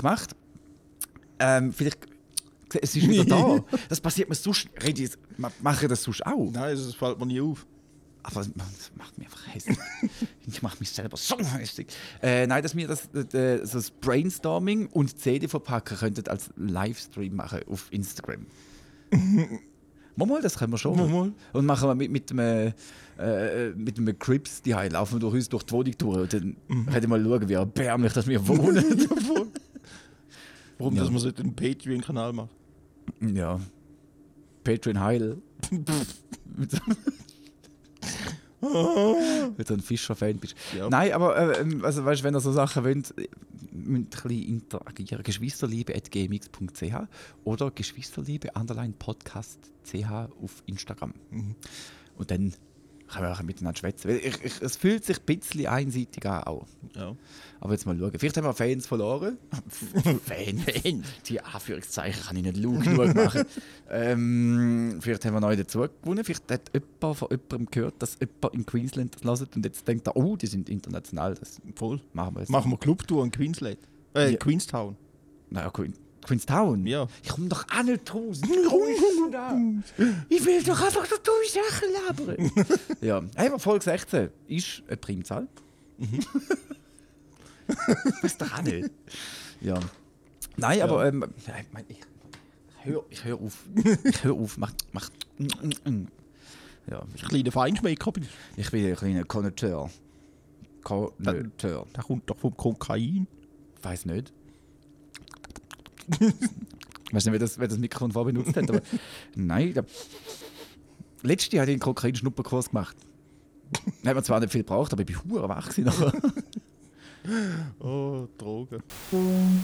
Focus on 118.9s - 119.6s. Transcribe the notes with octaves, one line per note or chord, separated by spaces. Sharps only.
F#3